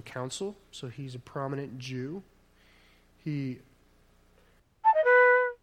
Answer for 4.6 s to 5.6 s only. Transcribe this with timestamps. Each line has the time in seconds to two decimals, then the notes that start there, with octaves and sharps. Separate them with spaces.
4.84 A5
4.94 D#5
5.04 B4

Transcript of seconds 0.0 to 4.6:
Council, so he's a prominent Jew. He